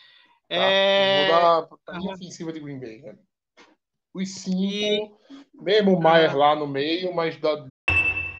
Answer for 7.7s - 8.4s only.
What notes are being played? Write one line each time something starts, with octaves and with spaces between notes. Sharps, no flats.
E7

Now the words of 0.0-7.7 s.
Tá? É, Eu vou dar pra linha aham. ofensiva de Green Bay. né? Os cinco, E- mesmo o Maier lá no meio, mas dá-